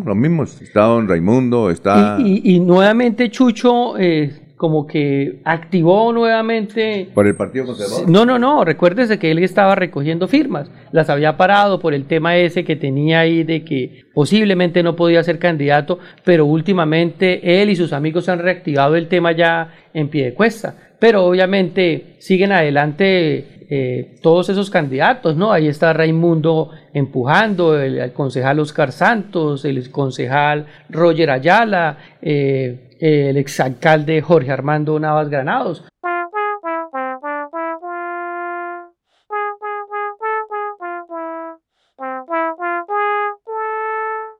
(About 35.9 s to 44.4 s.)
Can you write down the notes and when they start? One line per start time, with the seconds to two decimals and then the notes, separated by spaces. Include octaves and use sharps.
36.04 F4
36.34 G#4
36.64 E4
36.94 C4
37.23 D4
37.53 E4
37.83 F4
39.31 G#4
39.61 G#4
39.90 G#4
40.21 A4
40.51 G#4
40.81 F4
41.10 E4
42.00 C4
42.30 E4
42.59 F4
42.89 G#4
43.49 A4